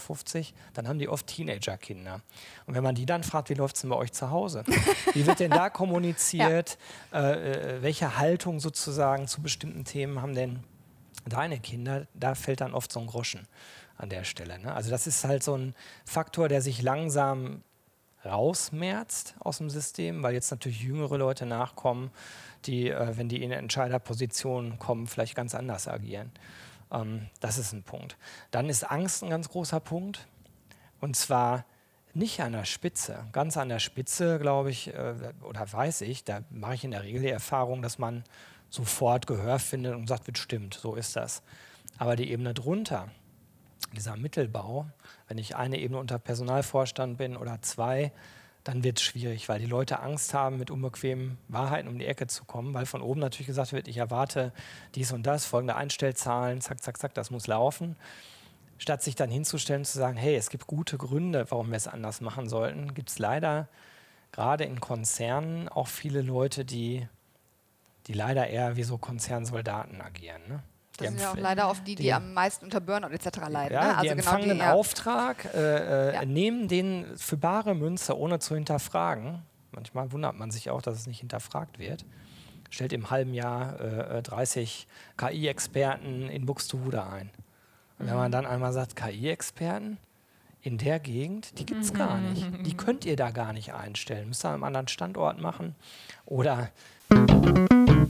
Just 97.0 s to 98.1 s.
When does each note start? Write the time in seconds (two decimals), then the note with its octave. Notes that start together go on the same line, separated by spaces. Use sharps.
97.11 B2 G#3
97.28 G1 C2
97.43 C#2 F3
97.56 F#3
97.71 B3
97.87 B1 D3 D#3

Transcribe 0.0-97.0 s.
50, dann haben die oft Teenagerkinder. Und wenn man die dann fragt, wie läuft es denn bei euch zu Hause? Wie wird denn da kommuniziert? ja. äh, äh, welche Haltung sozusagen zu bestimmten Themen haben denn deine Kinder? Da fällt dann oft so ein Groschen an der Stelle. Ne? Also das ist halt so ein Faktor, der sich langsam rausmerzt aus dem System, weil jetzt natürlich jüngere Leute nachkommen, die, äh, wenn die in Entscheiderpositionen kommen, vielleicht ganz anders agieren. Ähm, das ist ein Punkt. Dann ist Angst ein ganz großer Punkt. Und zwar nicht an der Spitze. Ganz an der Spitze, glaube ich, äh, oder weiß ich, da mache ich in der Regel die Erfahrung, dass man sofort Gehör findet und sagt, wird stimmt, so ist das. Aber die Ebene drunter, dieser Mittelbau, wenn ich eine Ebene unter Personalvorstand bin oder zwei, dann wird es schwierig, weil die Leute Angst haben, mit unbequemen Wahrheiten um die Ecke zu kommen, weil von oben natürlich gesagt wird, ich erwarte dies und das, folgende Einstellzahlen, zack, zack, zack, das muss laufen. Statt sich dann hinzustellen und zu sagen, hey, es gibt gute Gründe, warum wir es anders machen sollten, gibt es leider gerade in Konzernen auch viele Leute, die, die leider eher wie so Konzernsoldaten agieren. Ne? Das sind ja auch leider oft die, die, die, am meisten unter Burnout etc. leiden. Ja, ne? also die genau empfangen genau einen Auftrag, äh, äh, ja. nehmen den für bare Münze, ohne zu hinterfragen. Manchmal wundert man sich auch, dass es nicht hinterfragt wird. Stellt im halben Jahr äh, 30 äh, KI-Experten in Buxtehude ein. Und wenn man mhm. dann einmal sagt, KI-Experten in der Gegend, die gibt es gar mhm. nicht. Die könnt ihr da gar nicht einstellen. Müsst ihr an einem anderen Standort machen. Oder